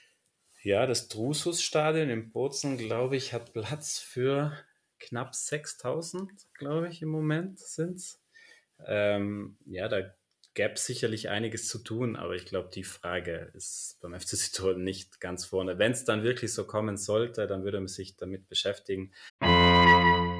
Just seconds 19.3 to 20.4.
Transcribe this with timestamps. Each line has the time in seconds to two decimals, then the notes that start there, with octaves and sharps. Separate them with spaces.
19.42 F2 B5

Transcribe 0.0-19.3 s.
Ja, das Drusus-Stadion in Bozen, glaube ich, hat Platz für knapp 6000, glaube ich, im Moment sind's. Ähm, ja, da gäbe sicherlich einiges zu tun, aber ich glaube, die Frage ist beim FC Südtirol nicht ganz vorne. Wenn es dann wirklich so kommen sollte, dann würde man sich damit beschäftigen.